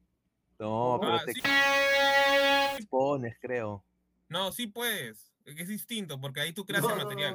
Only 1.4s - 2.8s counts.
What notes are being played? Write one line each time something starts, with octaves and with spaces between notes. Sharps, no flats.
C#4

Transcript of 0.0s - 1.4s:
No, pero Ah, te sí.